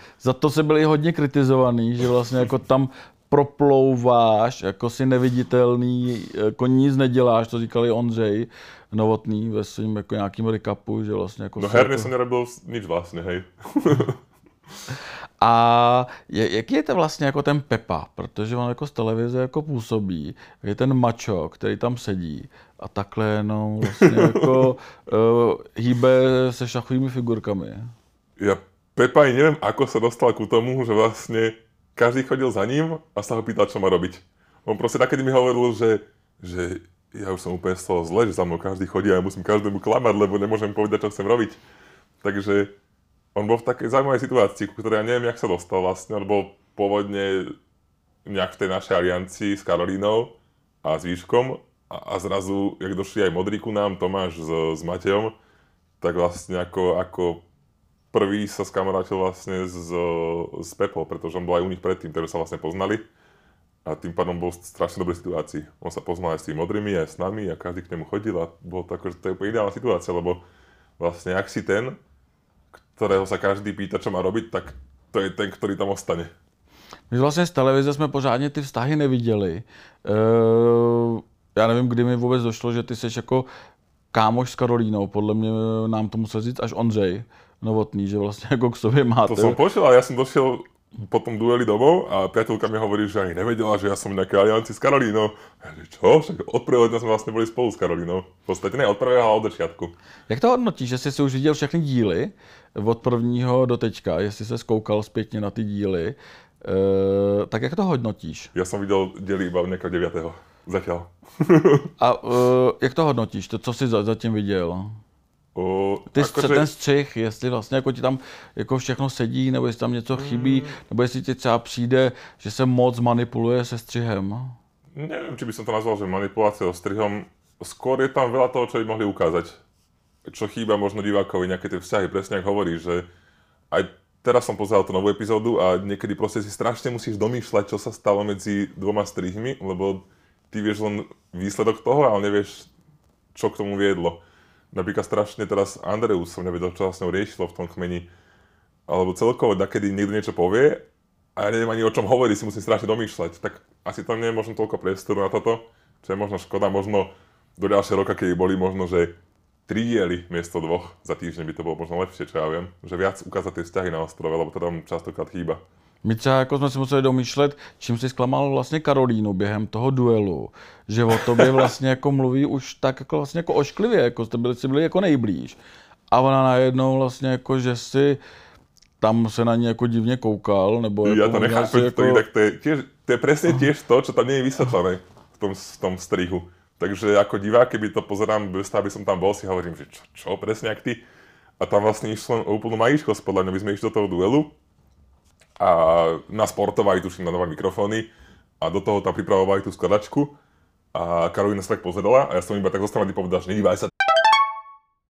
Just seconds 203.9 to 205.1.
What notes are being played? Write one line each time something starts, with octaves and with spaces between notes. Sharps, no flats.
G5
E5
G6
A5
C#6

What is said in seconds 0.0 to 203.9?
Za to se byli hodně kritizovaný, že vlastně jako tam proplouváš, jako si neviditelný, jako nic neděláš, to říkali Ondřej Novotný ve svým jako nějakým recapu, že vlastně jako... No herně jako... jsem nerobil nic vlastně, hej. A je, jaký je to vlastně jako ten Pepa, protože on jako z televize jako působí, je ten mačo, který tam sedí a takhle no vlastně jako uh, hýbe se šachovými figurkami. Ja Pepa ani neviem, ako sa dostal ku tomu, že vlastne každý chodil za ním a sa ho pýtal, čo má robiť. On proste takedy mi hovoril, že, že ja už som úplne z toho zle, že za mnou každý chodí a ja musím každému klamať, lebo nemôžem povedať, čo chcem robiť. Takže on bol v takej zaujímavej situácii, ku ktorej ja neviem, jak sa dostal vlastne, lebo pôvodne nejak v tej našej aliancii s Karolínou a s Výškom a, a zrazu, jak došli aj modrí ku nám, Tomáš s, s Matejom, tak vlastne ako, ako prvý sa skamarátil vlastne s, s Pepou, pretože on bol aj u nich predtým, ktoré sa vlastne poznali a tým pádom bol v strašne dobrej situácii. On sa poznal aj s tými modrými, aj s nami a každý k nemu chodil a bolo to ako, že to je úplne ideálna situácia, lebo vlastne ak si ten, ktorého sa každý pýta, čo má robiť, tak to je ten, ktorý tam ostane. My vlastně z televize jsme pořádně ty vztahy neviděli. Uh, já nevím, kdy mi vůbec došlo, že ty jsi jako kámoš s Karolínou. Podle mě nám to musel říct až Ondřej Novotný, že vlastně jako k sobě máte. To jsem počul, ale já jsem došel po tom dueli domov a priateľka mi hovorí, že ani nevedela, že ja som v nejakej alianci s Karolínou. Ja že čo? Však od prvého dňa sme vlastne boli spolu s Karolínou. V podstatě ne od prvého, ale od začátku. Jak to hodnotíš, že jsi si už viděl všechny díly od prvního do teďka, jestli se skoukal zpětně na ty díly, E, tak jak to hodnotíš? Ja som videl diely iba nejakého 9. Zatiaľ. A e, jak to hodnotíš? To, co jsi za- zatím viděl? O, Ty akože- ten střih, jestli vlastně jako ti tam jako všechno sedí, nebo jestli tam něco chybí, nebo jestli ti třeba přijde, že se moc manipuluje se střihem. Neviem, či by som to nazval, že manipuláciou strihom. Skôr je tam veľa toho, čo by mohli ukázať. Čo chýba možno divákovi, nejaké tie vzťahy, presne ako hovoríš, že aj teraz som pozeral tú novú epizódu a niekedy proste si strašne musíš domýšľať, čo sa stalo medzi dvoma strihmi, lebo ty vieš len výsledok toho, ale nevieš, čo k tomu viedlo. Napríklad strašne teraz Andreus som nevedel, čo sa riešilo v tom kmeni. Alebo celkovo, kedy niekto niečo povie a ja neviem ani o čom hovorí, si musím strašne domýšľať. Tak asi tam nie je možno toľko priestoru na toto, čo je možno škoda. Možno do ďalšieho roka, keď boli možno, že tri diely miesto dvoch za týždeň by to bolo možno lepšie, čo ja viem. Že viac ukázať tie vzťahy na ostrove, lebo to tam častokrát chýba. My třeba jako jsme si museli domýšlet, čím si zklamal vlastně Karolínu během toho duelu. Že o tobě vlastně jako mluví už tak jako vlastně jako ošklivě, jako jste byli, si byli jako nejblíž. A ona najednou vlastně jako, že si tam se na ní jako divně koukal, nebo jako Ja to si jako... to, tak to je, tiež, to je presne tiež to, čo tam nie je vysvetlené v tom, v tom strihu. Takže ako divák, keby to pozerám bez toho, aby som tam bol, si hovorím, že čo, čo presne jak ty. A tam vlastne išlo len o úplnú maličkosť, podľa mňa by sme išli do toho duelu a na sportovali, tuším, na nové mikrofóny a do toho tam pripravovali tú skladačku a Karolina sa tak pozerala a ja som iba tak zostal povedal, že nedívaj sa